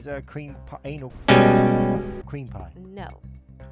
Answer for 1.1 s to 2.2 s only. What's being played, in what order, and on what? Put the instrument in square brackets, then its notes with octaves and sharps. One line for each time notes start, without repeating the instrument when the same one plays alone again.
[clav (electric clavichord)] B2 G3 G#3 C#4